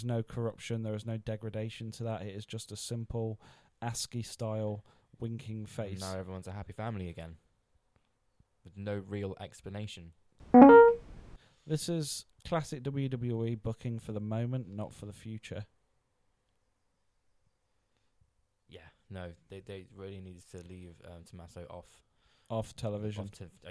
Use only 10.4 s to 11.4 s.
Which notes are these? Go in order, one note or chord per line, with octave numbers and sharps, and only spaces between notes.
B3
C#4
A#4